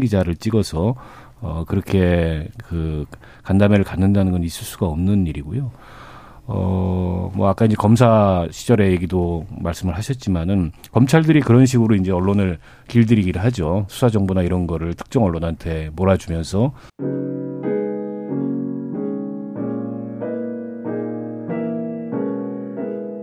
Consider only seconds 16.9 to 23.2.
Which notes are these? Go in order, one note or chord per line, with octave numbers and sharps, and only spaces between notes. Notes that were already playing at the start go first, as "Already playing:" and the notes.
C#3 F#3 B3 D#4
G#3 B3 D#4 G#4
C#3 F#3 A#3 C#4
D#3 G#3 C#4
A#2 G#3 C#4
A#3 E4 B4 D#5
A#2 A#3 D#4 G#4
E3 A#3 E4 A#4 E5
B2 G#3 C#4 F#4 A#4
G#3 B3 E4 A#4 E5